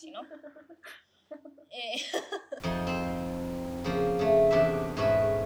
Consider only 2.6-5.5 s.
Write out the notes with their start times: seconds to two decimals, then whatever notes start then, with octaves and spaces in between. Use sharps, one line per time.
2.63 F2 F3 D#4
2.87 C4 C5
3.84 C#3 F3 A#3
4.19 C#3 A3
4.51 E2 C3 D4 B4 E5
4.97 G#2 B2 A3 C#4 B4 B5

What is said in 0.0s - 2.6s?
si no... Eh,